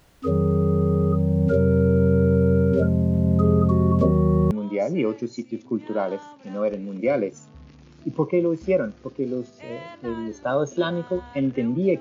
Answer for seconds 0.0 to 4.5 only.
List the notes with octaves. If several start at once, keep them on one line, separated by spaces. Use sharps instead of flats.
F2 D#3 F#3 G#4
F2 C3 F#3 A#4
F2 C3 F3 G#3
G#4
F#4
D#2 D#3 F#3 F#4